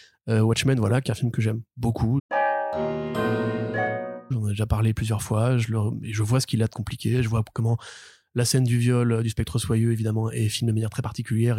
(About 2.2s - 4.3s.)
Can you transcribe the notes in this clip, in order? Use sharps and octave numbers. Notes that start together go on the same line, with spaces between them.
D#4 G4 C#5 G#5
D#2 B2 A#3 F4
A#1 A2 F#3 B3 D#4 C6
C#5 D#5 F#5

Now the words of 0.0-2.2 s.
Euh, Watchmen, voilà, qui est un film que j'aime beaucoup.